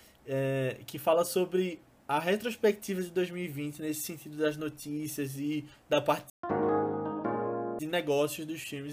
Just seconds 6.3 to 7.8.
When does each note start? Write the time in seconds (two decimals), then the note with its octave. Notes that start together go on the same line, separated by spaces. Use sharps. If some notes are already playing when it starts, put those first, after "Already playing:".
6.43 F4
6.49 G#2 D#3 A#3 C#4 F#4
6.63 F#4
6.69 G#4
7.06 D#4
7.24 A#2 G#3 C#4 F4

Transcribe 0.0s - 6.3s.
é, que fala sobre a retrospectiva de 2020 nesse sentido das notícias e da parte